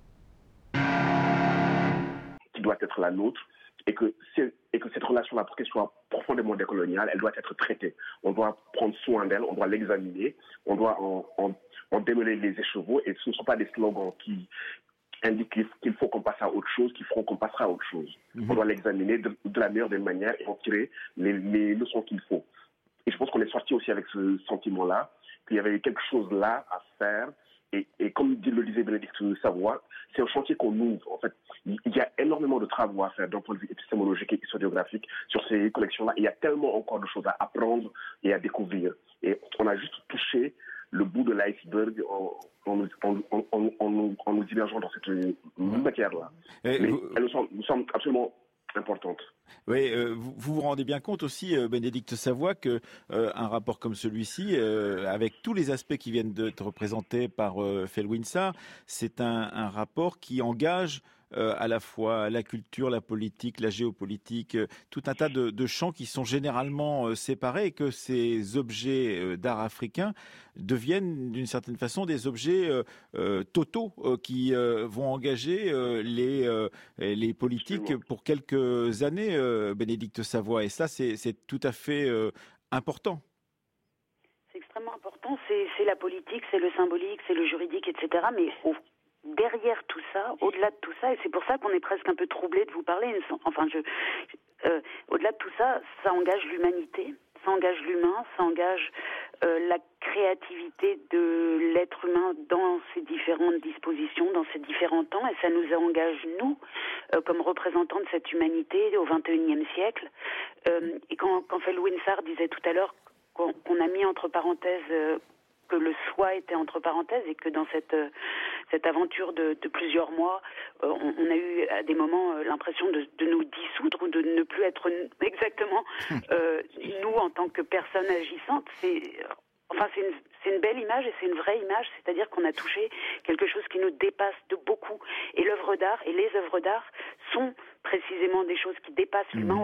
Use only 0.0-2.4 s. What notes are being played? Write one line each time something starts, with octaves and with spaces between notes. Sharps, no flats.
C#3 F3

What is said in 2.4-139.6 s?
qui doit être la nôtre et que, et que cette relation-là, pour qu'elle soit profondément décoloniale, elle doit être traitée. On doit prendre soin d'elle, on doit l'examiner, on doit en, en, en, démêler les écheveaux, et ce ne sont pas des slogans qui indiquent qu'il faut qu'on passe à autre chose, qui feront qu'on passera à autre chose. -hmm. On doit l'examiner de, de, la meilleure des manières et en tirer les, les leçons qu'il faut. Et je pense qu'on est sorti aussi avec ce sentiment-là, qu'il y avait quelque chose là à faire, et, et, comme le disait Bénédicte Savoie, c'est un chantier qu'on ouvre. En fait, il y a énormément de travaux à faire d'un point de vue épistémologique et historiographique sur ces collections-là. Il y a tellement encore de choses à apprendre et à découvrir. Et on a juste touché le bout de l'iceberg en, en, en, en, nous divergeant dans cette matière-là. Mais nous semble, nous semble absolument importante. Oui, euh, vous, vous rendez bien compte aussi, euh, Bénédicte Savoie, que euh, un rapport comme celui-ci, avec tous les aspects qui viennent d'être représentés par Felwinsar, c'est un, un, rapport qui engage euh, à la fois la culture, la politique, la géopolitique, euh, tout un tas de, de, champs qui sont généralement euh, séparés et que ces objets d'art africain deviennent d'une certaine façon des objets totaux qui vont engager les, les politiques pour quelques années, Bénédicte Savoie. Et ça, c'est tout à fait important c'est extrêmement important. C'est la politique, c'est le symbolique, c'est le juridique, etc. Mais derrière tout ça, au-delà de tout ça, et c'est pour ça qu'on est presque un peu troublé de vous parler. Enfin, je, euh, au-delà de tout ça, ça engage l'humanité, ça engage l'humain, ça engage euh, la créativité de l'être humain dans ses différentes dispositions, dans ses différents temps, et ça nous engage nous, euh, comme représentants de cette humanité au XXIe siècle. Euh, et quand, quand Felwinsar disait tout à l'heure qu'on a mis entre parenthèses que le soi était entre parenthèses et que dans cette euh, cette aventure de, de plusieurs mois, euh, on, on, a eu à des moments euh, l'impression de, de, nous dissoudre ou de ne plus être exactement nous en tant que personnes agissantes. C'est Enfin, c'est une, belle image et c'est une vraie image, c'est-à-dire qu'on a touché quelque chose qui nous dépasse de beaucoup. Et l'œuvre d'art et les œuvres d'art sont précisément des choses qui dépassent l'humain mmh.